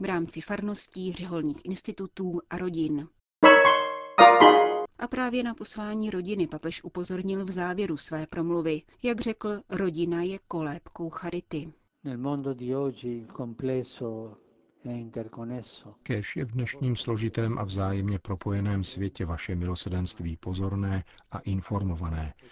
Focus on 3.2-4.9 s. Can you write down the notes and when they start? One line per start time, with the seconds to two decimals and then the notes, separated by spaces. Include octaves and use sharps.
3.43 D#4 A#4 C#5 B5 C#6 E6
3.65 C6 C#6
4.18 F4 A#4 D5 F5 A#5 D#6
4.40 D#4 F4 F#4 G#4 B5 C6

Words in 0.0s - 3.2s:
rámci farností, řeholních institutů a rodin.